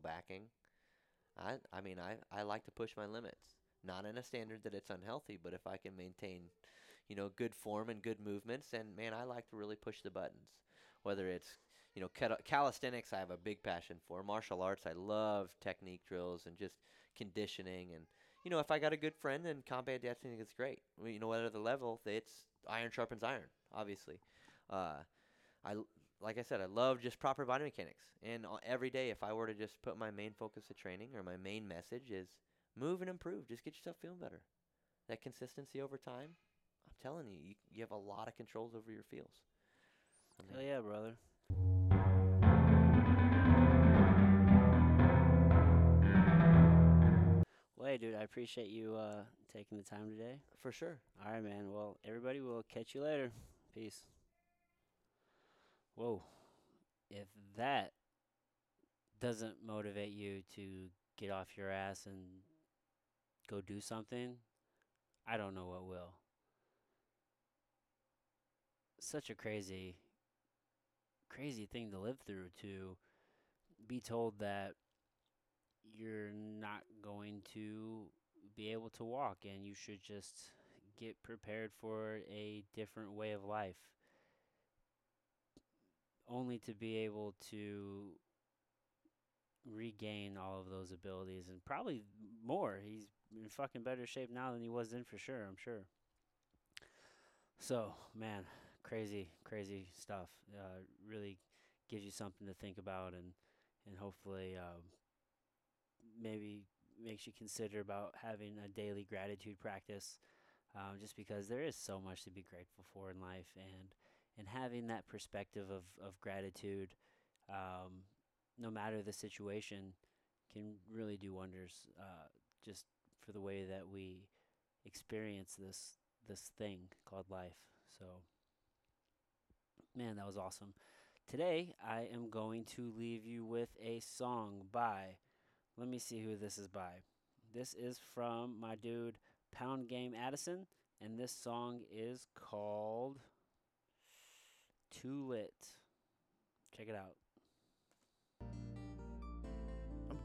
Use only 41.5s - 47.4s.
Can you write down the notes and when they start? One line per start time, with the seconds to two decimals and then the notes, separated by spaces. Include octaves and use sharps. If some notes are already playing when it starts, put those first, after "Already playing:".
Already playing: F#2
41.90 F#2
42.42 E2 C3 A3
42.67 A3
42.93 F#2 B3
43.06 B3
43.18 B3
43.32 C4
43.44 E2 B3
43.49 C3
43.57 B3
43.70 E3
43.82 A3
43.94 F#2 G3
44.07 F#3
44.18 G3
44.47 E2 B2 G3
44.72 B3
44.98 E2 C3 B3
45.50 E2 B2
46.01 G2
46.15 F#3
46.27 E3
46.40 E3
46.53 E2 B2
47.05 F#2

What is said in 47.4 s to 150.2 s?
Well, hey, dude, I appreciate you uh, taking the time today. For sure. All right, man. Well, everybody, we'll catch you later. Peace. Whoa. If that doesn't motivate you to get off your ass and go do something, I don't know what will. Such a crazy, crazy thing to live through to be told that you're not going to be able to walk and you should just get prepared for a different way of life. Only to be able to regain all of those abilities and probably more. He's in fucking better shape now than he was then for sure i'm sure. So man crazy crazy stuff. Uh, really gives you something to think about and and hopefully um, maybe makes you consider about having a daily gratitude practice um, just because there is so much to be grateful for in life and and having that perspective of, of gratitude um, no matter the situation can really do wonders uh, just for the way that we experience this this thing called life. So man that was awesome. Today, I am going to leave you with a song by, let me see who this is by. This is from my dude Pound Game Addison, and this song is called Too Lit. Check it out. I'm